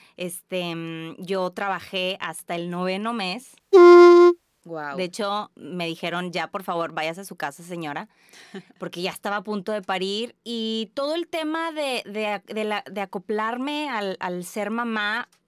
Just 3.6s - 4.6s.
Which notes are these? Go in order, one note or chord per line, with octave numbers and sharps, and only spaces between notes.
G4
F4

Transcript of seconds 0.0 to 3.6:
Este, mm, yo trabajé hasta el noveno mes.